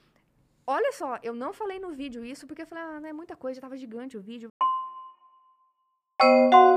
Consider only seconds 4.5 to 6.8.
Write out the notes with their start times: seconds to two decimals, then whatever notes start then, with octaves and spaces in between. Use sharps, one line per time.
4.61 C6
6.20 B3 C5 D#5 G5 C#6 E6
6.52 F#4 F5 F#5 C6